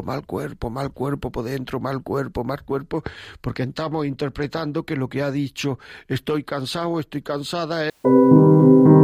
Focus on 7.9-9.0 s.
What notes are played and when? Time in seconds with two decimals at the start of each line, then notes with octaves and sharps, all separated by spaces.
8.04 C3 B4
8.31 D#3 G3
8.59 C3
8.85 D#3 G3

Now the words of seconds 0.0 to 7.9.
mal cuerpo, mal cuerpo por dentro, mal cuerpo, mal cuerpo, porque estamos interpretando que lo que ha dicho estoy cansado, estoy cansada